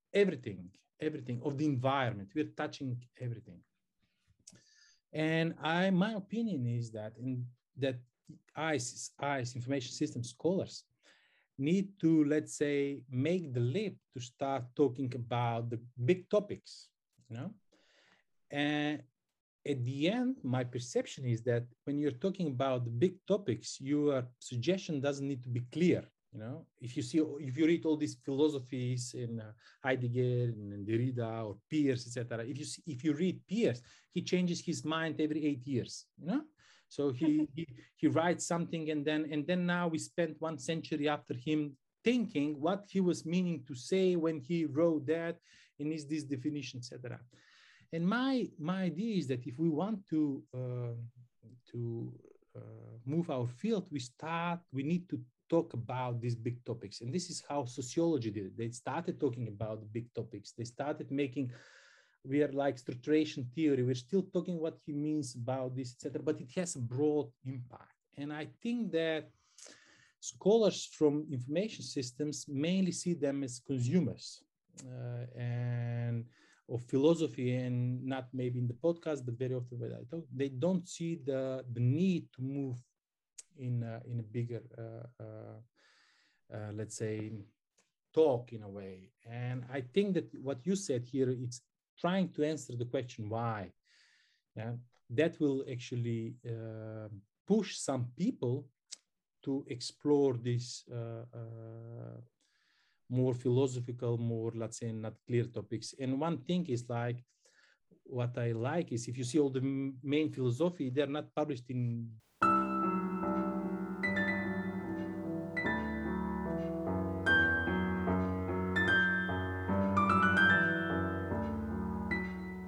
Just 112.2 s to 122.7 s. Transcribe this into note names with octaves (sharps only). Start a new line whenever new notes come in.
C2 E6
F#3
C2
F#3
G2 B6
A6
B6
F#3
C2
E3
B6
D2 A6
F#3
E3
F#2
E2 G6
F#3
F#2
F#3
A6
F#3 G6
F#2
G2
D6
F#3 E6
F#6
G6
E3 A6
F#2
D2
F#3
F#3 B6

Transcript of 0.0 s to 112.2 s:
everything, everything of the environment. We're touching everything. And I, my opinion is that in that ICE, ICE information system scholars need to, let's say, make the leap to start talking about the big topics, you know? And at the end, my perception is that when you're talking about the big topics, your suggestion doesn't need to be clear. You know, if you see, if you read all these philosophies in uh, Heidegger and Derrida or Peirce, etc. If you see, if you read Peirce, he changes his mind every eight years. You know, so he, he he writes something and then and then now we spent one century after him thinking what he was meaning to say when he wrote that and is this definition, etc. And my my idea is that if we want to uh, to uh, move our field, we start we need to talk about these big topics. And this is how sociology did it. They started talking about big topics. They started making, we are like structuration theory. We're still talking what he means about this, etc. But it has a broad impact. And I think that scholars from information systems mainly see them as consumers uh, and of philosophy and not maybe in the podcast, but very often when I talk, they don't see the, the need to move in a, in a bigger uh, uh, uh, let's say talk in a way. And i think that what you said here it's trying to answer the question why. Yeah that will actually uh, push some people to explore this uh, uh, more philosophical more let's say not clear topics. And one thing is like what I like is if you see all the main philosophy, they're not published in